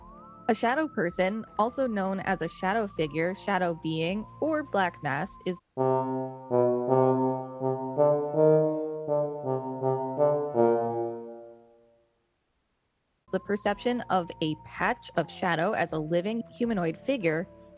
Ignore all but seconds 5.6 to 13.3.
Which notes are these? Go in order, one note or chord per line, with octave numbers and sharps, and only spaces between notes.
C3
B2
C3
C3
D3
D#3
D3
C3
C3
D3
A#2